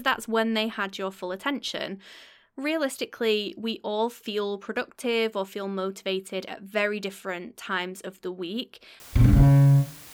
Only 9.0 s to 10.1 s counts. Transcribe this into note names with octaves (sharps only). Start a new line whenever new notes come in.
B2
G2
C#3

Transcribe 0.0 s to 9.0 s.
that's when they had your full attention realistically, we all feel productive or feel motivated at very different times of the week.